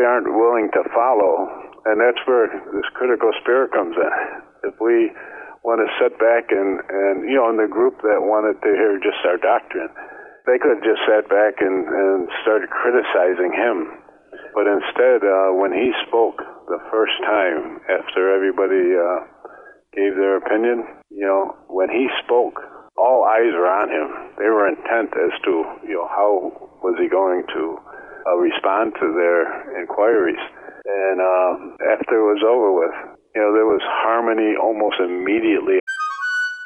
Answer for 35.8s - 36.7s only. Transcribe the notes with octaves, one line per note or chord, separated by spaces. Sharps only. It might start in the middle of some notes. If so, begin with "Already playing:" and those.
G6
D#6
C#6
F#6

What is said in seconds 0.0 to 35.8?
aren't willing to follow, and that's where this critical spirit comes in. If we want to sit back and, and you know, in the group that wanted to hear just our doctrine, they could have just sat back and, and started criticizing him. But instead, uh, when he spoke the first time after everybody uh, gave their opinion, you know, when he spoke, all eyes were on him. They were intent as to, you know, how was he going to uh, respond to their inquiries. And um, after it was over with, you know, there was harmony almost immediately